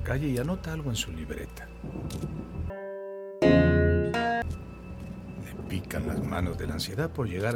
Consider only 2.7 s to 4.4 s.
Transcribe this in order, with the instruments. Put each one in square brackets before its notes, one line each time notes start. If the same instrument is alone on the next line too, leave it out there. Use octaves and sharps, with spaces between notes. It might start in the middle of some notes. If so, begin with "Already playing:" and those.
Already playing: [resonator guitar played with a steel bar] G3
[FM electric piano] E2 C#3 F3 [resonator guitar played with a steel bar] G#3
[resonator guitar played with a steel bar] A#3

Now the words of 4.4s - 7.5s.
Le pican las manos de la ansiedad por llegar